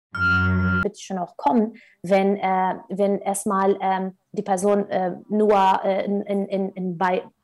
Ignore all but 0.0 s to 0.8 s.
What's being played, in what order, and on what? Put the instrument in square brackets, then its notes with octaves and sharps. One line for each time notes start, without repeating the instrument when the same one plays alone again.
[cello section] F#2 F#3 [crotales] F6